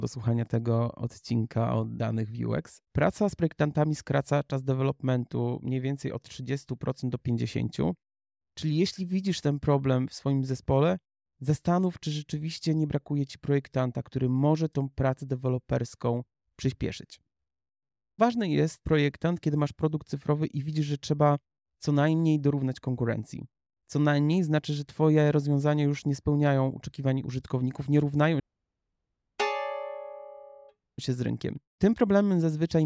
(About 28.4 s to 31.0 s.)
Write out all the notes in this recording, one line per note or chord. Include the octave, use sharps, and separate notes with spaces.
G#4 C#5 D5 A5